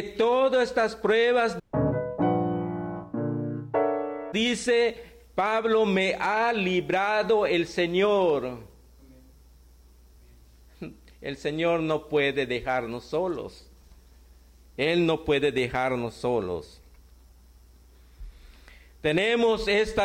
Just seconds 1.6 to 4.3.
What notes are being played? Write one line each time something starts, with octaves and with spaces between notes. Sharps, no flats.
D#1 D2 B2 D3 C#4 D#5
B4 D#5
A#1 G2 F3 B4 F#5
A#2 D3
D4 A4 A#4 C#5 E5 F#5